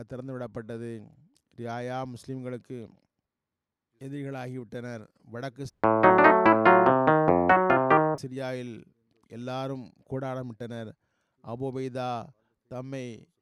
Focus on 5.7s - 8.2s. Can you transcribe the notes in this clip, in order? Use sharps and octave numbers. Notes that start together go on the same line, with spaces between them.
A2
F#3 D#4
D4
A3 D#4
A2 E4
F#3 F4
C3
D#3
F2
F#3 F#4
C3 F4
D#3 G4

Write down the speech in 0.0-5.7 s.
திறந்து விடப்பட்டது. ரியாயா முஸ்லிம்களுக்கு எதிரிகளாகிவிட்டனர். வடக்கு